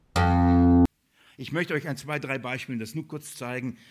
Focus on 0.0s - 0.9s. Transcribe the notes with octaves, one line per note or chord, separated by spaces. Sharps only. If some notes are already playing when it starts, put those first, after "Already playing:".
F2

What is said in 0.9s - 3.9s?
Ich möchte euch ein, zwei, drei Beispiele das nur kurz zeigen.